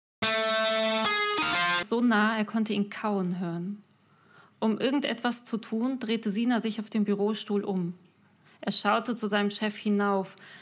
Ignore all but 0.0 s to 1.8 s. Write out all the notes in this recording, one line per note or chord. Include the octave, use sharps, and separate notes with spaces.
A3
G#4
D#4 F5
F4 C5